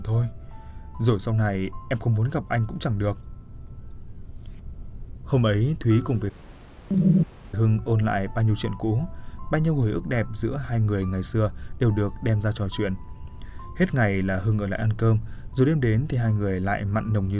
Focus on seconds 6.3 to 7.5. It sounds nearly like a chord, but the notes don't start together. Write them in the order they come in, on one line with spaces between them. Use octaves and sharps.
G3 F#3 D#3 E3